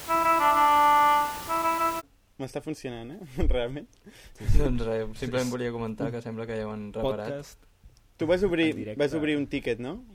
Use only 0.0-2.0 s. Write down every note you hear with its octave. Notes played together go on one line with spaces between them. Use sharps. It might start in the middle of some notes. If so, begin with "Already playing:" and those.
E4
E4
D4
D4
E4
E4
E4